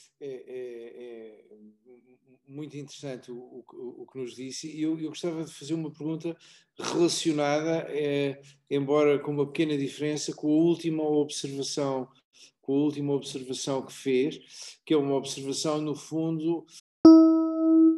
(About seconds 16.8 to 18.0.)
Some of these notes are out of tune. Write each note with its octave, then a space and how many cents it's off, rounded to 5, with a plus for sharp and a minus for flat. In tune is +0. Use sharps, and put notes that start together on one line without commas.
E4 -35